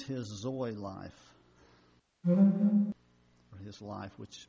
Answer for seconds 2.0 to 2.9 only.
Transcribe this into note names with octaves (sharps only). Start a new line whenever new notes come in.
F3
G3
G#3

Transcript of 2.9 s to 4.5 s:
his life, which